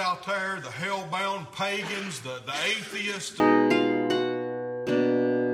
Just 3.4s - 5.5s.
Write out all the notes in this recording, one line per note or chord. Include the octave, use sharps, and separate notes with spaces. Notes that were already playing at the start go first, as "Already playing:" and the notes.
Already playing: B2 G#3 D#4 D#5
F4 F5
F#4 F#5
B2 A#3 D4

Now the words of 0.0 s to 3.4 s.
out there, the hell-bound pagans, the, the atheists,